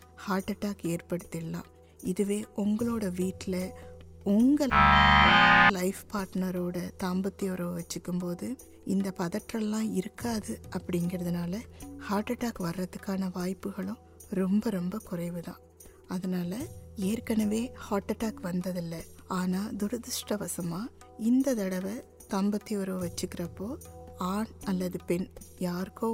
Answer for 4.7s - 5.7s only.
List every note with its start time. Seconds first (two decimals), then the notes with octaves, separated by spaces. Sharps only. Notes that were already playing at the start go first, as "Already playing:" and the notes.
Already playing: D2 D3 G3
4.91 D#5
5.24 A#2 F3 G#3 B3